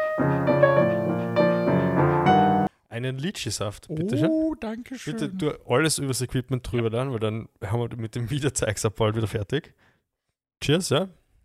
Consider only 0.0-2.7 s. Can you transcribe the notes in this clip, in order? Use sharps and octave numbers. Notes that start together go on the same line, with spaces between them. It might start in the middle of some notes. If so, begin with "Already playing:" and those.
Already playing: D#5
F2 C#3 F3
F2 C#3 F3 D5
C#5
A2 F3 D5
A#2 F3
A#2 F3 D5
F#2 C#3 F3
F2 D3 F3
G2 D#3 F#5